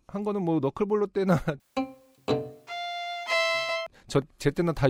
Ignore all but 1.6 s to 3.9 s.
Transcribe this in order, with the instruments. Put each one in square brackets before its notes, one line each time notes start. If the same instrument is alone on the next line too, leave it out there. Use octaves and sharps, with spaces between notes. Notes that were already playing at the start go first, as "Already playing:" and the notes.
[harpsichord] C4
G2 B2 D3
[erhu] F5
[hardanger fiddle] E5 [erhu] C6